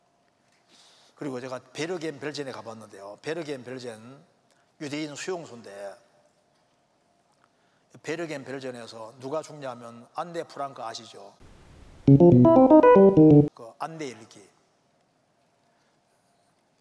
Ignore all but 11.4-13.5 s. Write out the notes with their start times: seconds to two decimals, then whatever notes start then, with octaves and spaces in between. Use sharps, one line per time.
12.08 C#3
12.20 F3
12.32 B2
12.45 E4
12.56 C4
12.70 D#4
12.83 B4
12.96 G3
13.17 D#3
13.31 D3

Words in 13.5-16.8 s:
그 안네 일기.